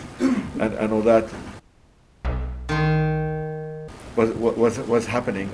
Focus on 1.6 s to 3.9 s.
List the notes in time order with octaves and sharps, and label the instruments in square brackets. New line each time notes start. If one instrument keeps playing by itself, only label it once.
[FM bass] B1
[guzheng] D#3 C6